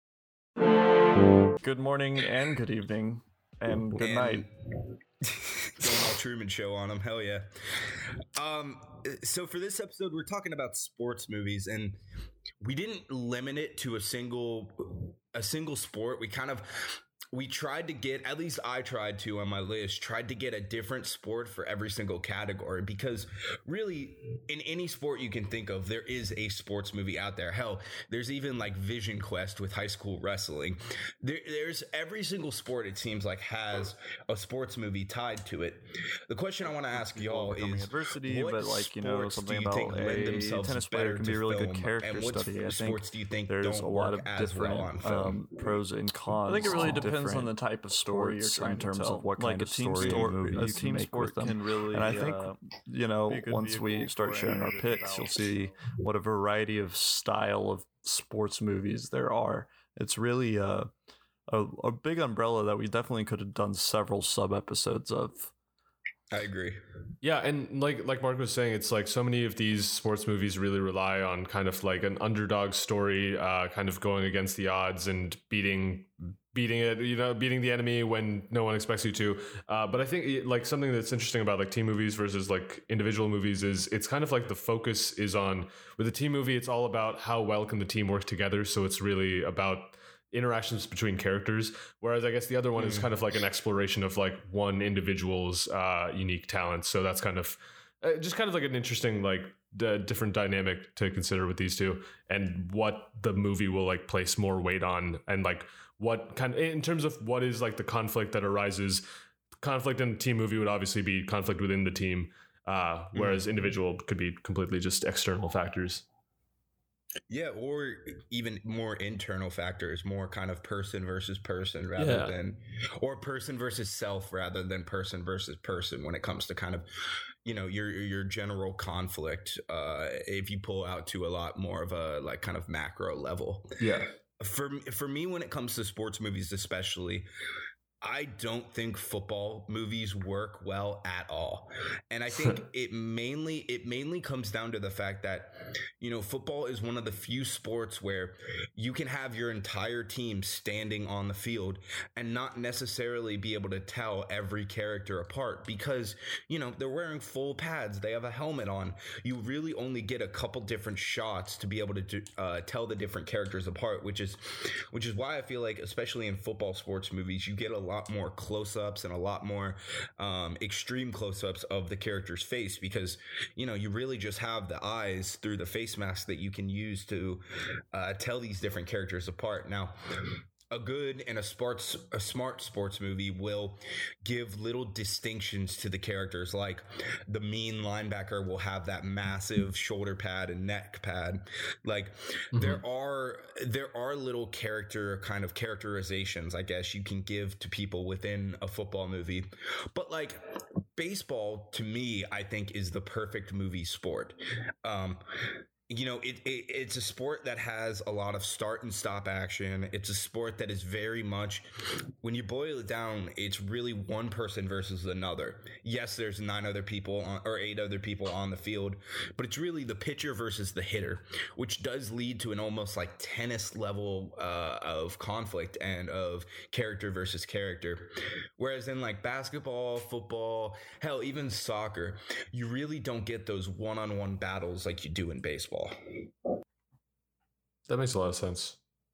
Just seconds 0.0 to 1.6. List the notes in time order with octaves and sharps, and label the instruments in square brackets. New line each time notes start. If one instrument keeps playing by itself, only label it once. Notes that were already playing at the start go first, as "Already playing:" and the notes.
[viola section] D3 F3 A3
[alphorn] G2